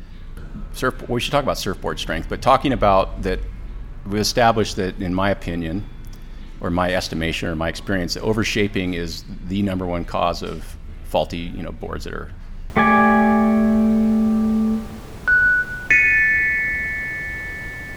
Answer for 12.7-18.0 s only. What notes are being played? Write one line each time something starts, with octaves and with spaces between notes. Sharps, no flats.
A3 G4 D5 G#5
F#6
A6 B6 C#7 D#7